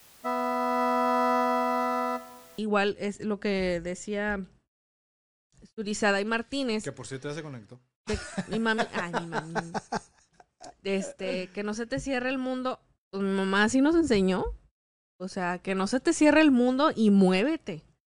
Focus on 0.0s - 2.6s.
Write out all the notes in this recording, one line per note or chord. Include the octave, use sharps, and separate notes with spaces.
B3 E5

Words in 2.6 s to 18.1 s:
Igual es lo que decía Surizada y Martínez. Que por cierto ya se conectó. que mi mami, ay, mi mami. Este, que no se te cierre el mundo. Pues mi mamá así nos enseñó. O sea, que no se te cierre el mundo y muévete.